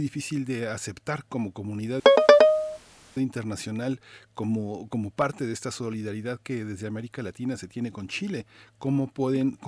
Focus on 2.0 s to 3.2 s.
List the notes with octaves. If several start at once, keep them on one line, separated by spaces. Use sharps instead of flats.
C#5
D#5
D5
D#5